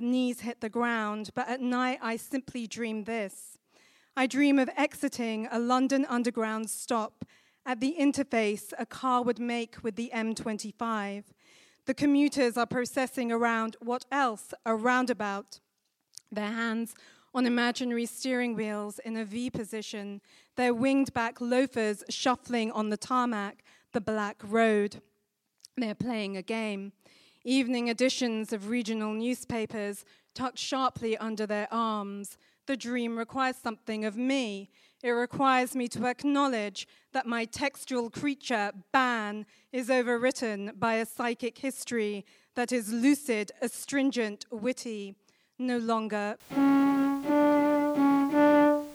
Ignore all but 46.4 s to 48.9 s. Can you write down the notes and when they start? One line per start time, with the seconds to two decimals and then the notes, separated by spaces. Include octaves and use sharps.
46.53 C#4
47.25 D4
47.96 C#4
48.32 D4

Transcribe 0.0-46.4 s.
knees hit the ground, but at night I simply dream this. I dream of exiting a London Underground stop at the interface a car would make with the M25. The commuters are processing around what else? A roundabout. Their hands on imaginary steering wheels in a V position, their winged back loafers shuffling on the tarmac, the black road. They're playing a game. Evening editions of regional newspapers tucked sharply under their arms, the dream requires something of me. It requires me to acknowledge that my textual creature, Ban, is overwritten by a psychic history that is lucid, astringent, witty, no longer